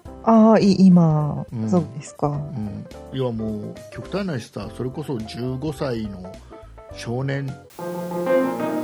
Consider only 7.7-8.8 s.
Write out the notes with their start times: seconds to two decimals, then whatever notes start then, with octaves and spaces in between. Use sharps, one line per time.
7.79 F3
7.94 F3
8.11 F3
8.26 F3 C4
8.43 A#2
8.59 A#2 D#4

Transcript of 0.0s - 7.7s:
ああ、い今、うん。そうですか。うん、いやもう極端な話さそれこそ15歳の 少年